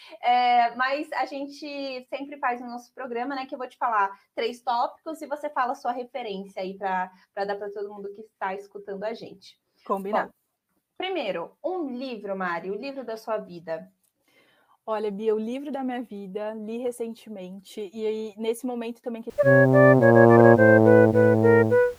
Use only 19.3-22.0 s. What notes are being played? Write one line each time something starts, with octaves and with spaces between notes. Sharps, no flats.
D5
C3 C#5
D5
A#2 C#5
C#5
D5
C5
C#5
A2 C5
B4
A2 B4
A#4
B4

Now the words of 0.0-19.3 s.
É, mas a gente sempre faz no nosso programa, né? Que eu vou te falar três tópicos e você fala a sua referência aí para dar para todo mundo que está escutando a gente. Combinado. Bom, primeiro, um livro, Mari, o livro da sua vida. Olha, Bia, o livro da minha vida, li recentemente, e aí, nesse momento também que